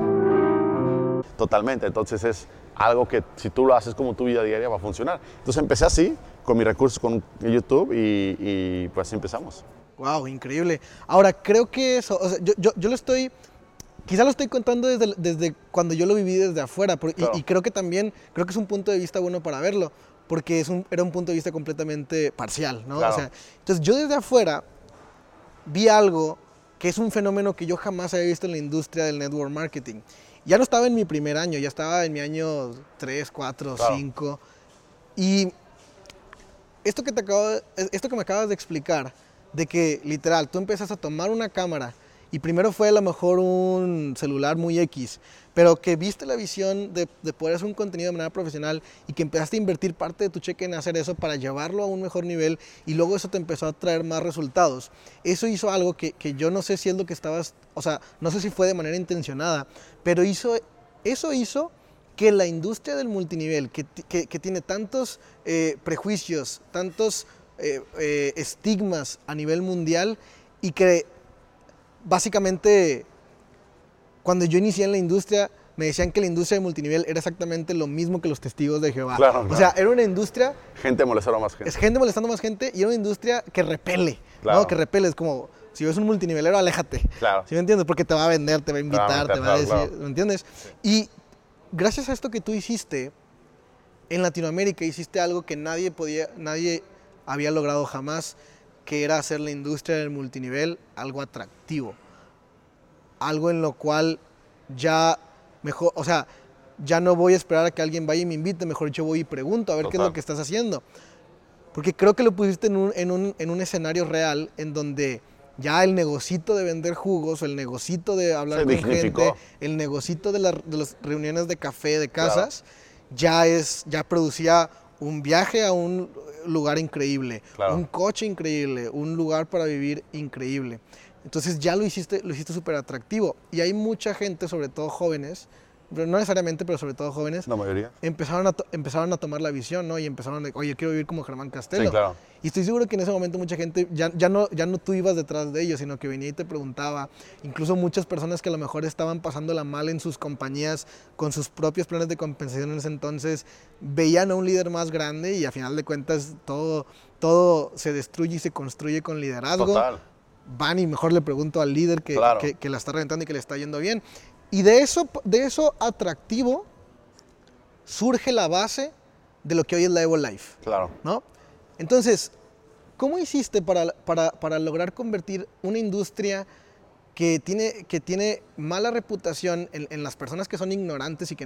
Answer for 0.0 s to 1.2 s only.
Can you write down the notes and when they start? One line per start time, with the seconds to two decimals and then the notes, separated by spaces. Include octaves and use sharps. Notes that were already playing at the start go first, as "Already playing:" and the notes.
Already playing: A2 E3 G3 E4 G4
0.15 F#4
0.23 G4
0.30 D#4 F#4
0.44 E4
0.73 C3 F#3 E4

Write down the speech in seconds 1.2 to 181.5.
Totalmente. Entonces es algo que si tú lo haces como tu vida diaria va a funcionar. Entonces empecé así, con mis recursos con YouTube y, y pues empezamos. Wow, increíble. Ahora, creo que eso, o sea, yo, yo, yo lo estoy, quizá lo estoy contando desde, desde cuando yo lo viví desde afuera, por- y- Claro. y, creo que también, creo que es un punto de vista bueno para verlo, porque es un, era un punto de vista completamente parcial, ¿no? Claro. O sea, entonces yo desde afuera vi algo que es un fenómeno que yo jamás había visto en la industria del network marketing. Ya no estaba en mi primer año, ya estaba en mi año 3, 4, Claro. 5. Y esto que, te acabo esto que me acabas de explicar, de que literal, tú empiezas a tomar una cámara y primero fue a lo mejor un celular muy X, pero que viste la visión de, de poder hacer un contenido de manera profesional y que empezaste a invertir parte de tu cheque en hacer eso para llevarlo a un mejor nivel y luego eso te empezó a traer más resultados. Eso hizo algo que, que yo no sé si es lo que estabas, o sea, no sé si fue de manera intencionada, pero hizo, eso hizo que la industria del multinivel, que, que- que tiene tantos eh, prejuicios, tantos eh, eh, estigmas a nivel mundial y que básicamente cuando yo inicié en la industria me decían que la industria de multinivel era exactamente lo mismo que los testigos de Jehová. Claro, O claro. sea, era una industria Gente molestando a más gente. es gente molestando más gente y era una industria que repele, Claro. ¿no? Que repele, es como, si ves un multinivelero, aléjate. Claro. ¿Sí me entiendes? Porque te va a vender, te va a invitar, te va a decir. ¿me entiendes? Y gracias a esto que tú hiciste, en Latinoamérica hiciste algo que nadie podía, nadie había logrado jamás, que era hacer la industria del multinivel algo atractivo. Algo en lo cual ya mejor, o sea, ya no voy a esperar a que alguien vaya y me invite, mejor yo voy y pregunto a ver qué es lo que estás haciendo. Porque creo que lo pusiste en un, en un, en un escenario real en donde ya el negocito de vender jugos, el negocito de hablar Se con dignificó. gente, el negocito de, la- de las reuniones de café, de casas, ya es, ya producía un viaje a un lugar increíble, Claro. un coche increíble, un lugar para vivir increíble. Entonces ya lo hiciste, lo hiciste súper atractivo. Y hay mucha gente, sobre todo jóvenes, no necesariamente, pero sobre todo jóvenes, La mayoría. empezaron a, empezaron a tomar la visión, ¿no? Y empezaron a, oye, quiero vivir como Germán Castelo. Sí, claro. Y estoy seguro que en ese momento mucha gente, ya, ya, no, ya no tú ibas detrás de ellos, sino que venía y te preguntaba. Incluso muchas personas que a lo mejor estaban pasándola mal en sus compañías, con sus propios planes de compensación en ese entonces, veían a un líder más grande y a final de cuentas todo, todo se destruye y se construye con liderazgo Total. Van y mejor le pregunto al líder que, Claro. que- que la está reventando y que le está yendo bien. Y de eso, de eso atractivo surge la base de lo que hoy es la Evo Life, Claro. ¿no? Entonces, ¿cómo hiciste para, para- para lograr convertir una industria que tiene, que tiene mala reputación en, en las personas que son ignorantes y que